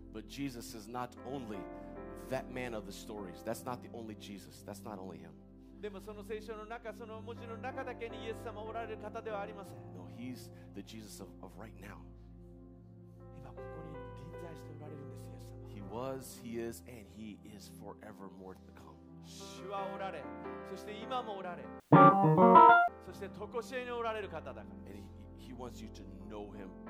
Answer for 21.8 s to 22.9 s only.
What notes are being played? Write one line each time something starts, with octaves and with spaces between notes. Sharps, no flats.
D3 D#3 F3 F#3 C#4 G4
G3
D#3
F#3 A#3
E4 F4 A#4
F5